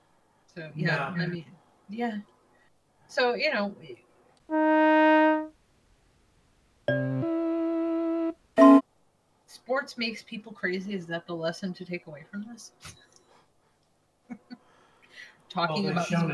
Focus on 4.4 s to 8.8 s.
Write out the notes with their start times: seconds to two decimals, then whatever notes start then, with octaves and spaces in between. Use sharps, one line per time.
4.52 D#4
6.88 C3 D5
7.22 E4
8.58 B3 C#4 A4 E5 C6